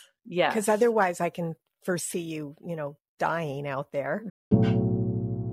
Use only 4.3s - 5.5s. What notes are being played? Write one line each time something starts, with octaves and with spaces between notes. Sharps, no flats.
B1 A2 F#3 A3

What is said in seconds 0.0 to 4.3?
Yes. Because otherwise I can foresee you, you know, dying out there.